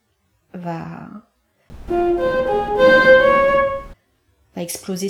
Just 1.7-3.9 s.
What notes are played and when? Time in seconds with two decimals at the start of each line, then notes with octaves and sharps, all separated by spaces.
1.89 F4
2.19 C5
2.48 G#4
2.77 C5
3.22 C#5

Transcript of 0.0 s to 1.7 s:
va